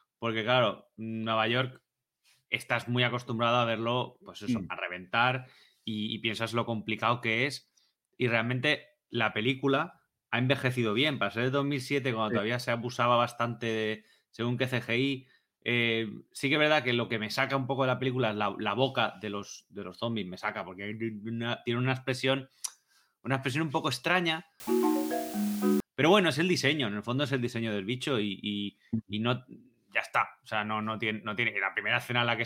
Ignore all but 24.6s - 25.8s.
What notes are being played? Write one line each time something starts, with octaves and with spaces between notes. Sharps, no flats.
A#3 E4 F#4
D#4 F#5 A5
C#5
B4 E5 F5
G#3
G#3 D4 F#4 B4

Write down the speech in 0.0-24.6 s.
porque, claro, Nueva York estás muy acostumbrado a verlo, pues eso, Mm. a reventar y, y piensas lo complicado que es. Y realmente la película ha envejecido bien. Para ser de 2007, cuando Sí. todavía se abusaba bastante de según qué CGI, eh, sí que es verdad que lo que me saca un poco de la película es la, la boca de los, de los zombies, me saca, porque una- tiene una expresión, una expresión un poco extraña,